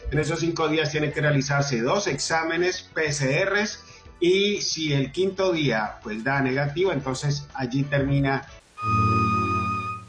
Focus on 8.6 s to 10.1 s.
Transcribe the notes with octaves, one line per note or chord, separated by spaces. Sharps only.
F#2 A2 D#6